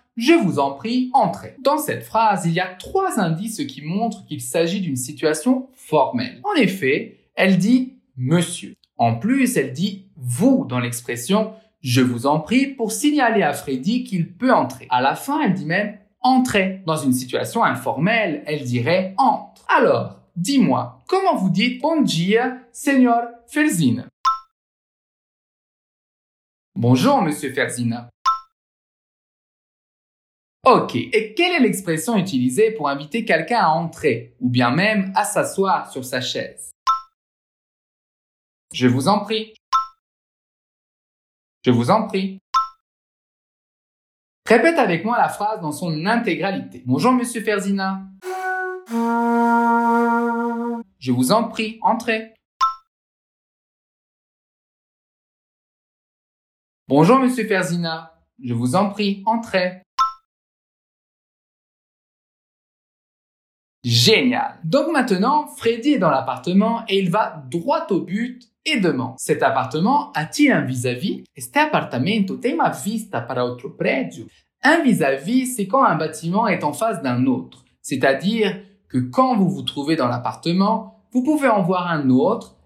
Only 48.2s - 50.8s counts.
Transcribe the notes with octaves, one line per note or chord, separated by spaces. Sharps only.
F#4
A#3